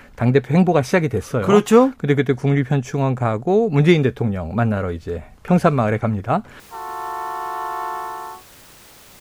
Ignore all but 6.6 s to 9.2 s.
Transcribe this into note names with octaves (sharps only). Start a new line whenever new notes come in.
F4 F#4 A4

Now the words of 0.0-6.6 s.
당 대표 행보가 시작이 됐어요. 그렇죠. 근데 그때 국립현충원 가고 문재인 대통령 만나러 이제 평산마을에 갑니다.